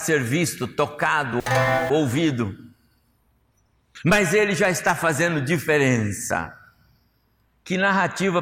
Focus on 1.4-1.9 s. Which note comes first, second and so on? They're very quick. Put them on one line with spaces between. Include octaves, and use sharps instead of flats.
B2 C4 E3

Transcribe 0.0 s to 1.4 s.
ser visto, tocado,